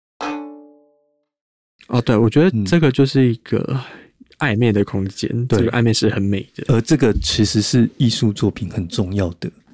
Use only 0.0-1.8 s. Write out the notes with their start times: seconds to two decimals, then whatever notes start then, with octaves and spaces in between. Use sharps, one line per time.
0.21 D3 C#4 D4